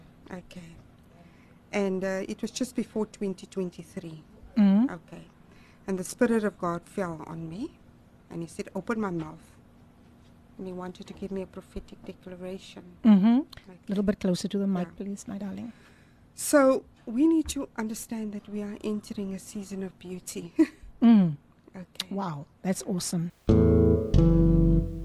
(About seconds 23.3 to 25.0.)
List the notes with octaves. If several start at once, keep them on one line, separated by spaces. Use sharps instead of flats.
E2 A2
F#1 E3